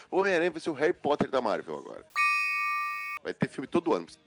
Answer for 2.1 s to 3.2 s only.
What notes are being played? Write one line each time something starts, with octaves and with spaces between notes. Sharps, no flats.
D6 A#6 C#7 D#7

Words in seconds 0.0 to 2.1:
O Homem-Aranha vai ser o Harry Potter da Marvel agora.